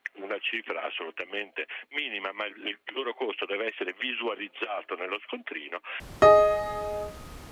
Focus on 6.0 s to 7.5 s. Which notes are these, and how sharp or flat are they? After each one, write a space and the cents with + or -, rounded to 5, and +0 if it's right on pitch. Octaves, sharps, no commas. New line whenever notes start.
G#4 +15 D#5 +0